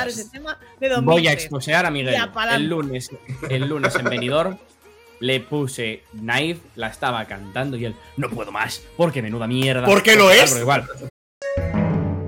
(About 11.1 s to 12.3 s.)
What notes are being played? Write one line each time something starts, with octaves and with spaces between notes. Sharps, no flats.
C#5 A#6
F2 E3 C7
G#2 E3 G3 G#3
F#2 D3